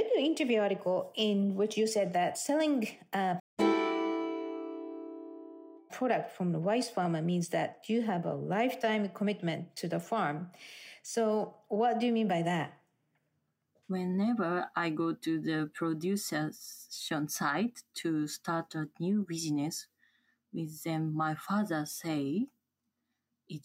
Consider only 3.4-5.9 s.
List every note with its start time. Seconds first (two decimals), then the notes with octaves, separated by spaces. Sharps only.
3.59 D4 E4 F#4 G4 A4 G5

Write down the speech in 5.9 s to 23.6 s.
product from the rice farmer means that you have a lifetime commitment to the farm. So, what do you mean by that? Whenever I go to the production site to start a new business with them, my father say it